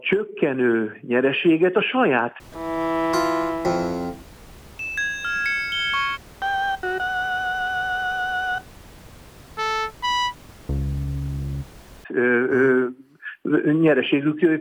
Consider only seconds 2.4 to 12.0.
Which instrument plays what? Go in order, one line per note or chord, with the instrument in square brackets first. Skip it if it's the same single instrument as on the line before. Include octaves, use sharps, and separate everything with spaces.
[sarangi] E3
[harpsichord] F4
F2
[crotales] E7
G#6
F6
C#7
G7
C#6
[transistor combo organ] G5
F#4
F#5
[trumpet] A4
B5
[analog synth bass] C#2